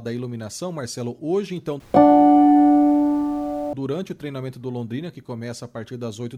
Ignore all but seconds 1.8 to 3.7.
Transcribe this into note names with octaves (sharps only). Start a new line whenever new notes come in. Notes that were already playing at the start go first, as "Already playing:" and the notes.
D4 F#5